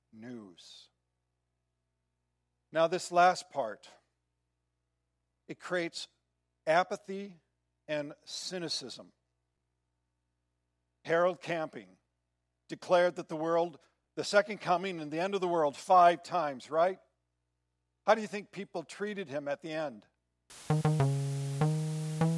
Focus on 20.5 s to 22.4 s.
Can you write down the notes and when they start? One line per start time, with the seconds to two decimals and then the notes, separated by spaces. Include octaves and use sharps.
20.70 D#3
20.85 D#3
21.00 C#3
21.61 D#3
22.21 E3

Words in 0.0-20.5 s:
news. Now, this last part, it creates apathy and cynicism. Harold Camping declared that the world, the second coming and the end of the world, five times, right? How do you think people treated him at the end?